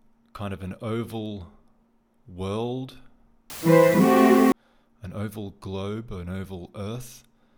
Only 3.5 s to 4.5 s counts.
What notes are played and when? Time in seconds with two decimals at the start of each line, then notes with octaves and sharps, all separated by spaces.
3.65 E3 B4 C5
4.00 A3 C4 F#4 G4